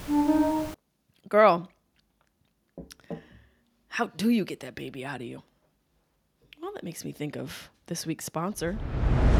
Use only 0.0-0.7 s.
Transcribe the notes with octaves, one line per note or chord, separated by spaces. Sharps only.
D4
D#4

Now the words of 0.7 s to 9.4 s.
Girl, how do you get that baby out of you? Well, that makes me think of this week's sponsor.